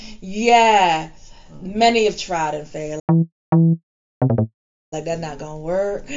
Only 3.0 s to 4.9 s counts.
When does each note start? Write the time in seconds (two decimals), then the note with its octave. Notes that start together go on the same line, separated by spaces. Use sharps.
3.09 E3
3.52 E3
4.22 C3
4.30 A#2
4.38 A2